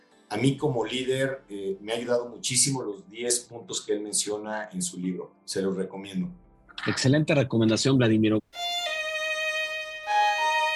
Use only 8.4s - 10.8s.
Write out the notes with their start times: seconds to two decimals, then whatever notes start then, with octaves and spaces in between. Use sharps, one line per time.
8.55 F5
8.85 D#5
10.08 D#5 G#5
10.38 A#5